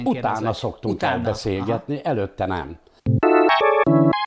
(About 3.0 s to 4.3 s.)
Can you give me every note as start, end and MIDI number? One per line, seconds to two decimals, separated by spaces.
3.06 3.18 45
3.06 3.18 48
3.23 3.49 63
3.23 3.49 65
3.23 3.49 66
3.23 3.49 69
3.23 3.49 76
3.49 3.60 76
3.49 3.60 79
3.49 3.60 80
3.49 3.60 82
3.49 3.60 85
3.61 3.83 68
3.61 3.83 69
3.61 3.83 73
3.61 3.83 74
3.87 4.11 50
3.87 4.11 52
3.87 4.11 61
3.87 4.11 64
4.13 4.24 80
4.13 4.24 84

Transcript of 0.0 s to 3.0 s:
utána kérdezlek. szoktunk Utána. elbeszélgetni, előtte nem.